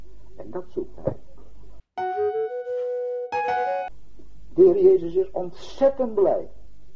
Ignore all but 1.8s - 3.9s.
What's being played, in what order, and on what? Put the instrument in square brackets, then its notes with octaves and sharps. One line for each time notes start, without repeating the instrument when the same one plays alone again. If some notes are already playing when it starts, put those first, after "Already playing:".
[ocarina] F#4 [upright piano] F#5
[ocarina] G#4
A4
B4
B4
[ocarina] B4 [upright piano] G#5
[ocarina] B4
[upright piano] F#5
[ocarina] B4
C#5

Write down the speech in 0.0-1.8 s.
En dat zoekt hij.